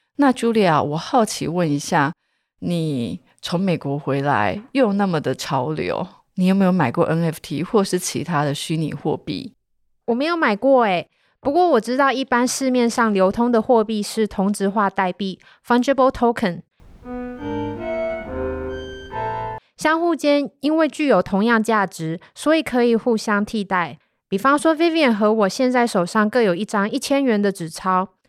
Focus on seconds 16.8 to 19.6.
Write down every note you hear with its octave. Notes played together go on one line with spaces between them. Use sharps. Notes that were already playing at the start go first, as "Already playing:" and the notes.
B3
G#2 D4 A#4 G6
A#3 F4 E5 F#5
D#2 G#2 C3
G6
A#2 A4 B4 C5 E5 A#5